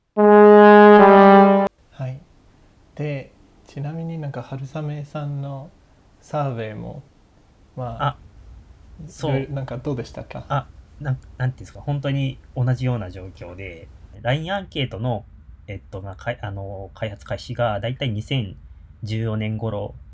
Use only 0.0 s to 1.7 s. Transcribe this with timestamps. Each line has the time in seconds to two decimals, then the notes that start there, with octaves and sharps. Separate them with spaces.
0.18 G#3
0.99 G3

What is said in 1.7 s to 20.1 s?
はいでちなみになんか春雨さんのサーベイもまああそう。なんかどうでしたか？あなんなんていうんですか本当に同じような状況で LINE アンケートの,、えっとまあ、かいあの開発開始がだいたい2014年頃